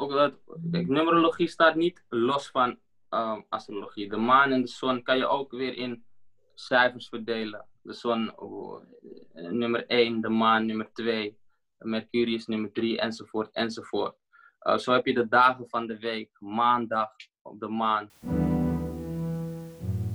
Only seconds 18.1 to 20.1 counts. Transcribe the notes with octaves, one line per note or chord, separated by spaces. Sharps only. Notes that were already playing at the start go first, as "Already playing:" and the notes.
D#2 D3 E3 G3 B3
E3
F#2 A2